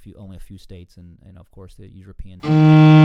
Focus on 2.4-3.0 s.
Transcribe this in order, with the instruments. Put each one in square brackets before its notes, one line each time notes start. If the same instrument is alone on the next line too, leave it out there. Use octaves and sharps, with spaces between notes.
[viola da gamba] D#3